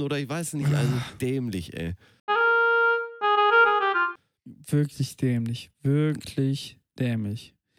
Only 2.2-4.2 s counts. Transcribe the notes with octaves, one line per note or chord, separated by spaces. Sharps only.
G#4
A#4
G#4
G#4
A#4
G#4
G4
F4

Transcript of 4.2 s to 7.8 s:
Wirklich dämlich. Wirklich dämlich.